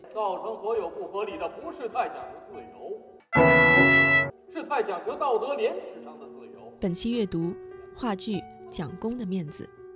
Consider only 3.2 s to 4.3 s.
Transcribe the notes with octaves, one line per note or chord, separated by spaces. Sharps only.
D#2 C#3 E3 B3 E4 E5
F#2 C#3 F#3